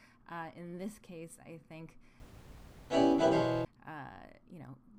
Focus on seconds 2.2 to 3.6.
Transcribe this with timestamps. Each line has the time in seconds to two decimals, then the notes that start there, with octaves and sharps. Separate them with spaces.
2.90 B3 C#4 E4 G4 C#5 D5
3.18 F#2 B3 E4 G4 B4 E5
3.31 E2 B2 C5 C#5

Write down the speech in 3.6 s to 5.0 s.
uh, you know,